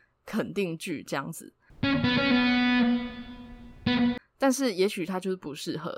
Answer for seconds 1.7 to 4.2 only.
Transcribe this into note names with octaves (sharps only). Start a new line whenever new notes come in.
C#4
B3
C#4
B3
B3